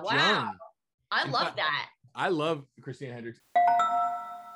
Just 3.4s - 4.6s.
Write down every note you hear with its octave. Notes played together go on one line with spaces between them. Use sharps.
F5
A#5
E6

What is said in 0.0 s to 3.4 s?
Wow. Joan. I love fact- that. I love Christina Hendricks.